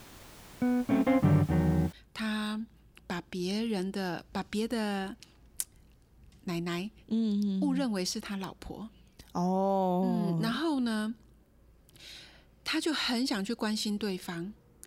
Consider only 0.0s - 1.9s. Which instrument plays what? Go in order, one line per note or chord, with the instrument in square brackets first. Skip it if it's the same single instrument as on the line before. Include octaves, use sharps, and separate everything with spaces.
[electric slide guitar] B3
F#3 A3 C4 C#4
C4 C#4 C5 F5
G2 D3 D#3 F#3 G3
E2 D#3 F#3